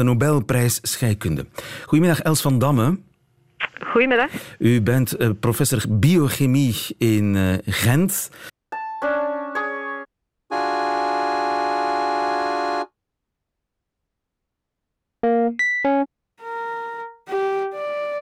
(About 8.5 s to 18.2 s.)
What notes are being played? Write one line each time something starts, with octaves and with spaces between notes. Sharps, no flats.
A5
C#4 D4
G#4 C#5
D4 F4 F#4 G#4 G#5
A#3
B6
C#4
A#4
G4
D5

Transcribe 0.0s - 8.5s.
de Nobelprijs scheikunde. Goedemiddag Els van Damme. Goedemiddag. U bent eh, professor biochemie in eh, Gent.